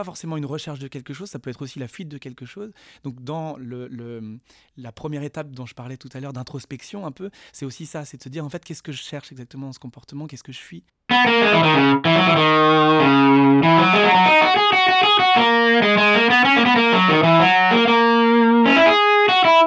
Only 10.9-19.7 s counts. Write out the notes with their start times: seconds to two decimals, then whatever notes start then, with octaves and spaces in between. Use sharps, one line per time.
11.11 B3
11.27 A#3
11.42 G#3
11.53 E3
11.63 D#3
11.74 C#3
12.05 E3
12.16 F#3
12.26 E3
12.36 D#3
13.00 C#3
13.63 E3
13.77 F#3
13.93 G#3
14.04 F#3
14.15 F#3
14.26 D#4
14.41 F#4
14.57 G#4
14.73 F#4
14.89 F#4
15.04 G#4
15.20 F#4
15.36 A#3
15.82 G#3
15.98 G#3
16.14 A#3
16.30 B3
16.45 C#4
16.56 A#3
16.66 B3
16.76 A#3
16.93 F#3
17.08 D#3
17.23 E3
17.40 F#3
17.71 A#3
17.87 A#3
18.66 C#4
18.76 E4
18.86 G#4
19.29 F#4
19.45 E4